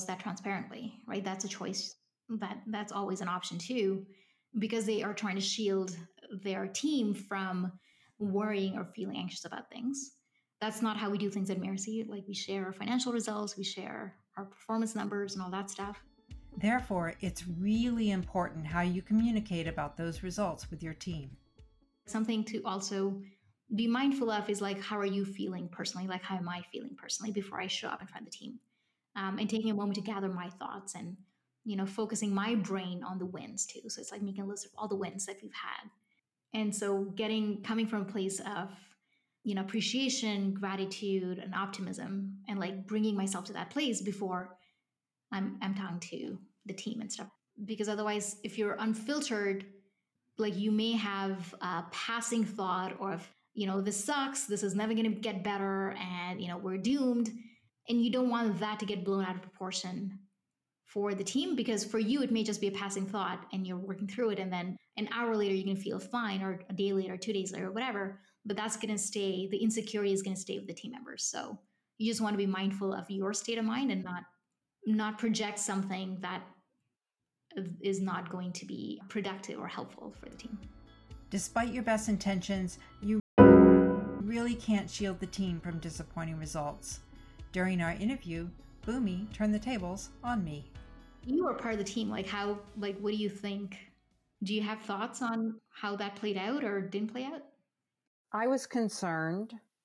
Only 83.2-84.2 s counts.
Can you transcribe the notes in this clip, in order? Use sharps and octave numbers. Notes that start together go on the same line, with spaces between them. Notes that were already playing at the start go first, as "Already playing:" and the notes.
C#2 C#3 F#3 B4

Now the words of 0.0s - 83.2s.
that transparently, right? That's a choice that that's always an option too, because they are trying to shield their team from worrying or feeling anxious about things. That's not how we do things at Mirasee. Like we share our financial results, we share our performance numbers and all that stuff. Therefore, it's really important how you communicate about those results with your team. Something to also be mindful of is like, how are you feeling personally? Like, how am I feeling personally before I show up in front of the team? um, and taking a moment to gather my thoughts and you know focusing my brain on the wins too. So it's like making a list of all the wins that we've had. And so getting coming from a place of you know appreciation gratitude and optimism and like bringing myself to that place before i'm i'm talking to the team and stuff. Because otherwise if you're unfiltered like you may have a passing thought or if you know this sucks this is never going to get better and you know we're doomed and you don't want that to get blown out of proportion for the team because for you it may just be a passing thought and you're working through it and then an hour later you're going to feel fine or a day later two days later or whatever but that's going to stay the insecurity is going to stay with the team members so you just want to be mindful of your state of mind and not not project something that is not going to be productive or helpful for the team Despite your best intentions, you